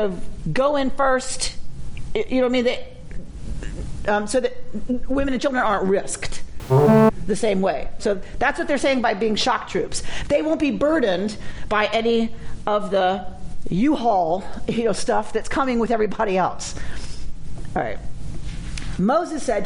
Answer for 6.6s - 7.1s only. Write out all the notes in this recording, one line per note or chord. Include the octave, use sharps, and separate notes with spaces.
C3
D3
A3